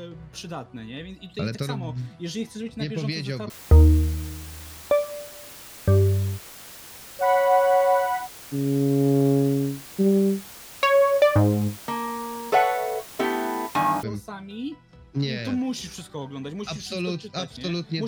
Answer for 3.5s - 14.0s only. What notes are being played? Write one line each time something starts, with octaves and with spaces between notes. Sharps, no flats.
D#2
D5
G2
C#5 F#5 B5
C#3
G3
C#5
D5
G#2
A#3
A4 B4 C#5 E5 F#5
A3 B3 E4 G4
E2 G2 D#3 G#5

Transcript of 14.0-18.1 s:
Warsami, Nie. To musisz wszystko oglądać, musisz Absolut- wszystko czytać, absolutnie nie?